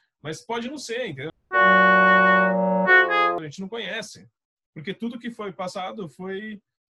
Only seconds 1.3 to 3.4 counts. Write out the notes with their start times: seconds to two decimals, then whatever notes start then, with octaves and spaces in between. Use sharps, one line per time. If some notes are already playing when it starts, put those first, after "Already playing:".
1.54 A#2 F#3 F#4
2.86 F2 F3 F#4
3.09 G#4